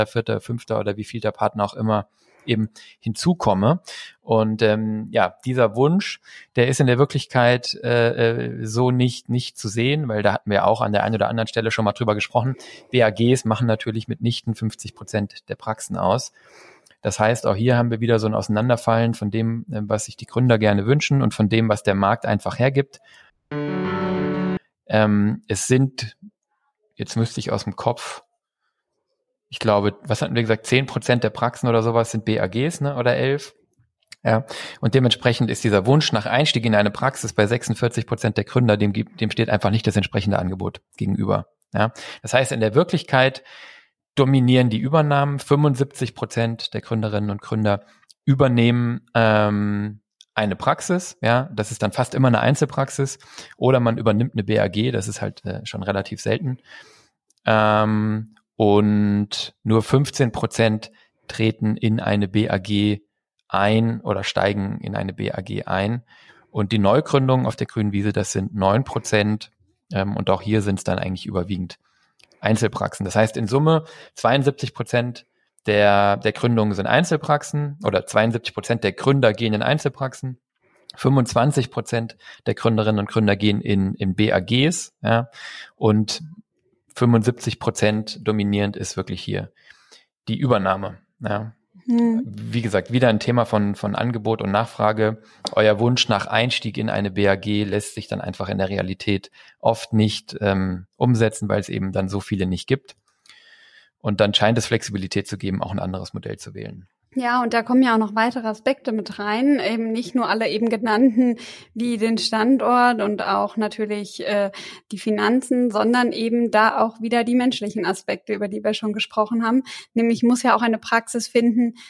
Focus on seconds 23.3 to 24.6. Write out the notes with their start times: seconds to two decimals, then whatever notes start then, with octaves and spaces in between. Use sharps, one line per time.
23.51 D3
23.68 F#3
23.85 G2
24.01 F#3
24.17 D3
24.34 F#3